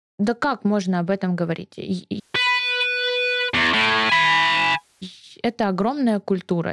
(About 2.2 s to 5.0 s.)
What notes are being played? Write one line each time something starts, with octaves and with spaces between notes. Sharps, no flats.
B4
E2
A2
G#5 B5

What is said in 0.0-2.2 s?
да как можно об этом говорить?